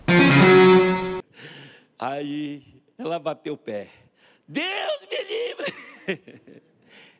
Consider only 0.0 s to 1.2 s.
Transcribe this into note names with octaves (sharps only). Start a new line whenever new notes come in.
F3
C#4
C#3
F#3